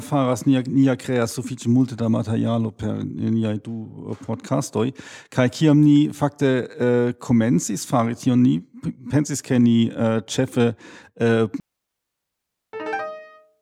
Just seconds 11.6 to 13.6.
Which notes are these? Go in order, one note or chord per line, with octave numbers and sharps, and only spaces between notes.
A4
D#4
A4
G5
D#5